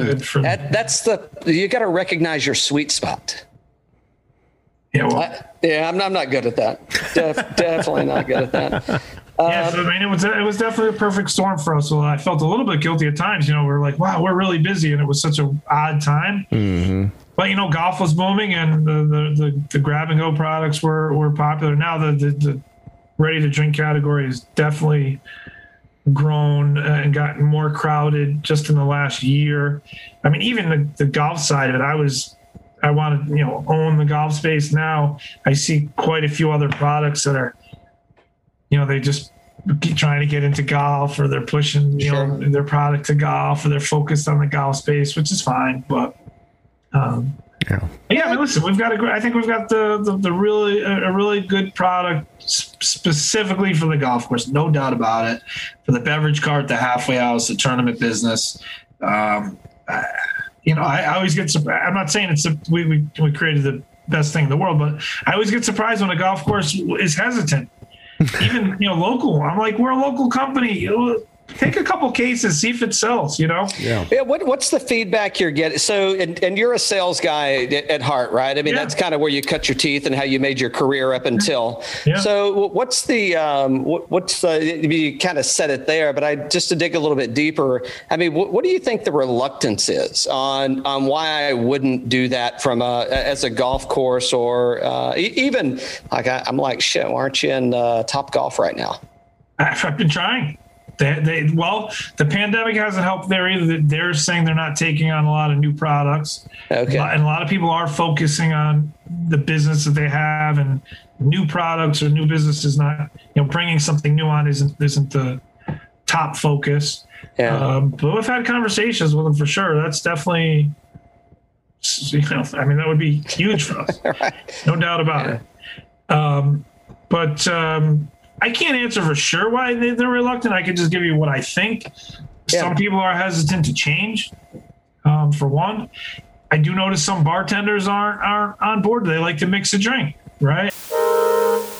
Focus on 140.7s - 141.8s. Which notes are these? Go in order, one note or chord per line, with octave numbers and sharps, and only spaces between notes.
G#3 A4 A#4 C5 D#5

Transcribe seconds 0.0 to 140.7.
good for that, me. That's the you got to recognize your sweet spot. Yeah, well, I, yeah, I'm, I'm not good at that. Def, definitely not good at that. Yeah, so, I mean, it was it was definitely a perfect storm for us. So I felt a little bit guilty at times. You know, we are like, wow, we're really busy, and it was such an odd time. Mm-hmm. But you know, golf was booming, and the the, the, the grab and go products were were popular. Now the, the, the ready to drink category has definitely grown and gotten more crowded just in the last year. I mean, even the, the golf side of it, I was I wanted you know own the golf space. Now I see quite a few other products that are you know, they just keep trying to get into golf or they're pushing, you sure. know, their product to golf or they're focused on the golf space, which is fine. But, um, yeah. yeah, I mean, listen, we've got a I think we've got the, the, the really, a really good product specifically for the golf course. No doubt about it. For the beverage cart, the halfway house, the tournament business. Um, you know, I, I always get surprised. I'm not saying it's a, we, we, we created the best thing in the world, but I always get surprised when a golf course is hesitant even you know local. I'm like, we're a local company take a couple cases, see if it sells, you know? Yeah. yeah what, what's the feedback you're getting? So, and, and you're a sales guy at heart, right? I mean, yeah. that's kind of where you cut your teeth and how you made your career up until. Yeah. So what's the, um, what, what's the, you kind of said it there, but I, just to dig a little bit deeper, I mean, what, what do you think the reluctance is on, on why I wouldn't do that from a, as a golf course or uh, even like, I, am like, shit, aren't you in uh, top golf right now? I've been trying. They, they, well, the pandemic hasn't helped there either. They're saying they're not taking on a lot of new products. Okay. And a lot of people are focusing on the business that they have and new products or new businesses not, you know, bringing something new on isn't, isn't the top focus. Yeah. Um, but we've had conversations with them for sure. That's definitely, you know, I mean, that would be huge for us. right. No doubt about yeah. it. Um, but, um, I can't answer for sure why they, are reluctant. I can just give you what I think. Yeah. Some people are hesitant to change. Um, for one, I do notice some bartenders aren't aren't on board. They like to mix a drink, right?